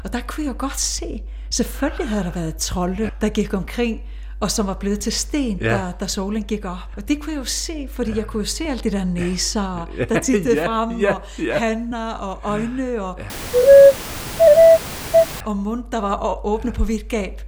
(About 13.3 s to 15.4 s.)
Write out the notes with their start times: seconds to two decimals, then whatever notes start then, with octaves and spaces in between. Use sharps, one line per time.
13.54 B4
13.65 C#5
14.39 E5
14.47 D5
14.55 E5
15.13 E5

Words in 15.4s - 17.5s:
og mund, der var åbne på vidt gab.